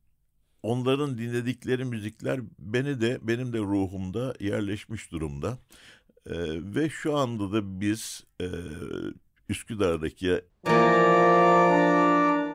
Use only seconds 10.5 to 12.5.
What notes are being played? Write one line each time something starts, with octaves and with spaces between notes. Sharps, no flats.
E3 F3 A#3 D5 A#5 D6
D4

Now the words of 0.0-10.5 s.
onların dinledikleri müzikler beni de benim de ruhumda yerleşmiş durumda. Ee, ve şu anda da biz e, Üsküdar'daki